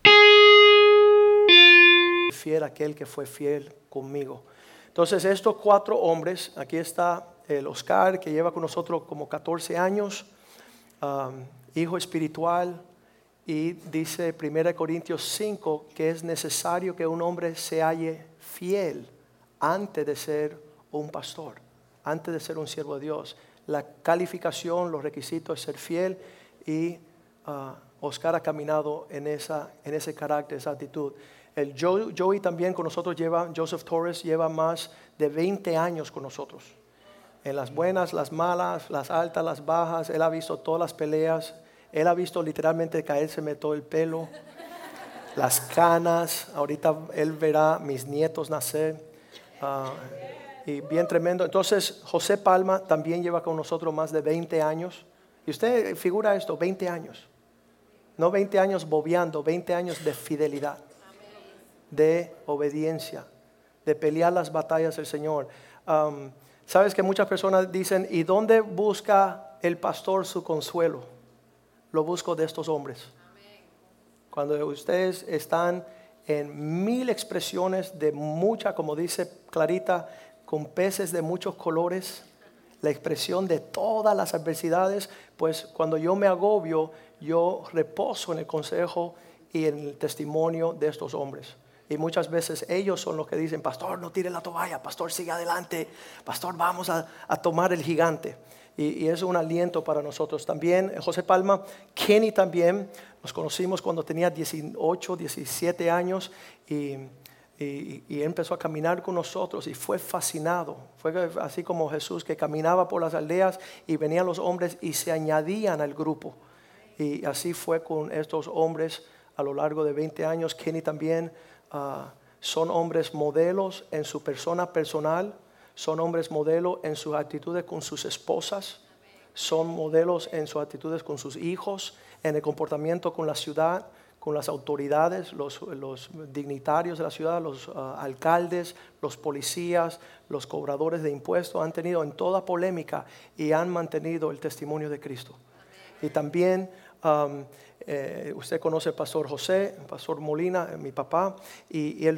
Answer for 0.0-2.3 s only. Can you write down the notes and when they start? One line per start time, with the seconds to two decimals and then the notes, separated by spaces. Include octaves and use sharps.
0.06 G#4
1.48 F4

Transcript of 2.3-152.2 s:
fiel a aquel que fue fiel conmigo. Entonces estos cuatro hombres, aquí está el Oscar, que lleva con nosotros como 14 años, hijo espiritual, y dice 1 Corintios 5 que es necesario que un hombre se halle fiel antes de ser un pastor, antes de ser un siervo de Dios. La calificación, los requisitos es ser fiel y uh, Oscar ha caminado en, esa, en ese carácter, esa actitud. El Joey también con nosotros lleva, Joseph Torres lleva más de 20 años con nosotros en las buenas, las malas, las altas, las bajas. Él ha visto todas las peleas. Él ha visto literalmente caérseme todo el pelo, las canas. Ahorita él verá mis nietos nacer. Ah, y bien tremendo. Entonces, José Palma también lleva con nosotros más de 20 años. Y usted figura esto, 20 años. No 20 años bobeando, 20 años de fidelidad, de obediencia, de pelear las batallas del Señor. Sabes que muchas personas dicen, ¿y dónde busca el pastor su consuelo? Lo busco de estos hombres. Cuando ustedes están en mil expresiones de mucha, como dice Clarita, con peces de muchos colores, la expresión de todas las adversidades, pues cuando yo me agobio, yo reposo en el consejo y en el testimonio de estos hombres. Y muchas veces ellos son los que dicen, pastor, no tire la toalla, pastor, sigue adelante, pastor, vamos a, tomar el gigante. Y, es un aliento para nosotros. También José Palma, Kenny también, nos conocimos cuando tenía 18, 17 años y, y, empezó a caminar con nosotros y fue fascinado. Fue así como Jesús que caminaba por las aldeas y venían los hombres y se añadían al grupo. Y así fue con estos hombres a lo largo de 20 años. Kenny también Ah, son hombres modelos en su persona personal, son hombres modelos en sus actitudes con sus esposas, son modelos en sus actitudes con sus hijos, en el comportamiento con la ciudad, con las autoridades, los, dignitarios de la ciudad, los ah, alcaldes, los policías, los cobradores de impuestos, han tenido en toda polémica y han mantenido el testimonio de Cristo. Y también eh, usted conoce al pastor José, pastor Molina, eh, mi papá, y, el